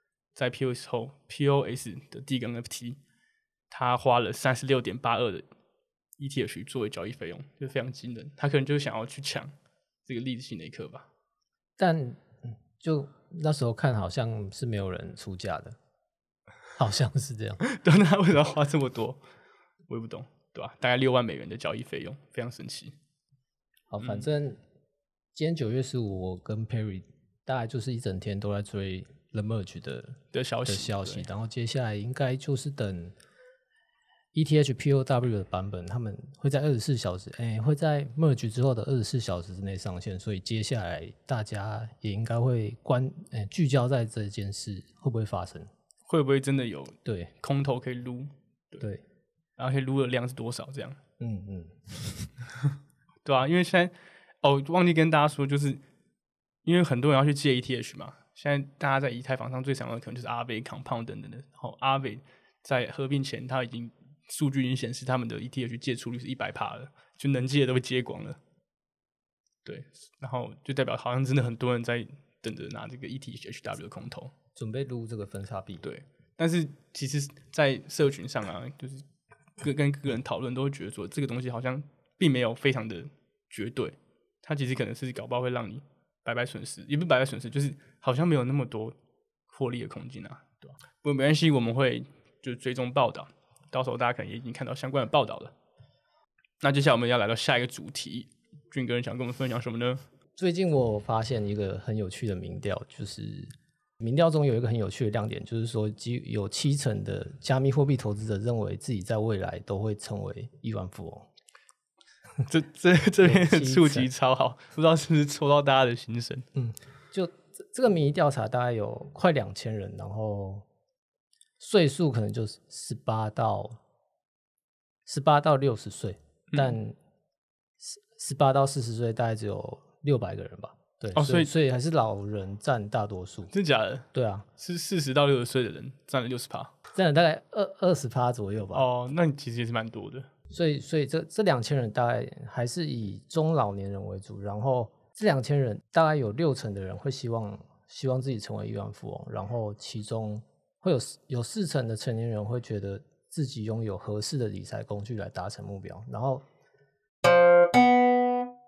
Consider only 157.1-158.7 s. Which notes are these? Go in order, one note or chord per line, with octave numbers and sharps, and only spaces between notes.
F3
B3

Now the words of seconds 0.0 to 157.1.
在 POS 后 POS 的第一个 NFT，他花了三十六点八二的 ETH 作为交易费用，就非常惊人。他可能就是想要去抢这个历史性的一刻吧。但嗯就那时候看好像是没有人出价的，好像是这样。对，那他为什么花这么多？我也不懂，对吧？大概六万美元的交易费用，非常神奇。好，嗯反正 今天九月十五，我跟 Perry 大概就是一整天都在追 The Merge 的的的消息，消息，然后接下来应该就是等 ETH POW 的版本，他们会在二十四小时，哎、会在 Merge 之后的二十四小时之内上线，所以接下来大家也应该会关，哎、聚焦在这件事会不会发生。会不会真的有对空头可以撸，对，然后可以撸的量是多少这样？嗯嗯，对啊，因为现在哦，忘记跟大家说，就是 因为很多人要去借 ETH 嘛，现在大家在以太坊上最常用的可能就是阿贝、Compound 等等的。然后阿贝在合并前，它已经 数据已经显示他们的 ETH 借出率是一百帕了，就能借的都被借光了。对，然后就代表好像真的很多人在 等着拿这个 ETHW 的空投。准备撸这个分叉币。对，但是其实，在社群上啊，就是各跟各个人讨论，都会觉得说这个东西好像并没有非常的绝对，它其实可能是搞不好会让你白白损失，也不白白损失，就是好像没有那么多获利的空间啊，对吧？不过没关系，我们会就追踪报道，到时候大家可能也已经看到相关的报道了。那接下来我们要来到下一个主题，俊哥想跟我们分享什么呢？最近我发现一个很有趣的民调，就是民调中有一个很有趣的亮点，就是说，几有七成的加密货币投资者认为自己在未来都会成为亿万富翁。这这这边的触及超好，不知道是不是戳到大家的心声。嗯就这这个民意调查大概有快两千人，然后岁数可能就是十八到十八到六十岁，但十十八到四十岁大概只有六百个人吧。对，哦所以所以还是老人占大多数。真假的？对啊，是四十到六十岁的人占了六十趴。占了大概二二十趴左右吧。哦，那你其实也是蛮多的。所以，所以这这两千人大概还是以中老年人为主，然后这两千人大概有六成的人会希望希望自己成为亿万富翁，然后其中会有有四成的成年人会觉得自己拥有合适的理财工具来达成目标，然后